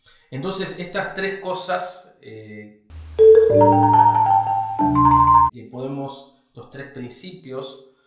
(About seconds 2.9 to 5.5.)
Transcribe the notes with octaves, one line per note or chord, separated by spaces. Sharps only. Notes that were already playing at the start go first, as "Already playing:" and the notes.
Already playing: D#2
A4
A#4
A2 G3 D4 D5
A#5
G5
A#5
A5
A#5
A5
G5
A5
G5
D2 C3 F#3 A3 D4 A5
C6
A#5
C6
A#5
C6
A#5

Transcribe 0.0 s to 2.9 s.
Entonces, estas tres cosas eh,